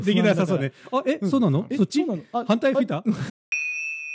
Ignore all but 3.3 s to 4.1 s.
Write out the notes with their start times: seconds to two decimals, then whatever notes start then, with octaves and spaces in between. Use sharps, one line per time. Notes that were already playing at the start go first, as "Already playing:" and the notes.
3.52 D#7 E7